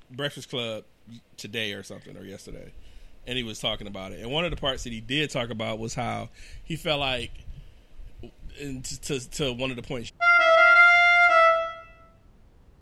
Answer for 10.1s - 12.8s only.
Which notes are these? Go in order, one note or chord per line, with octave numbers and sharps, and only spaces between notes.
F5
E5
F5
F5
E5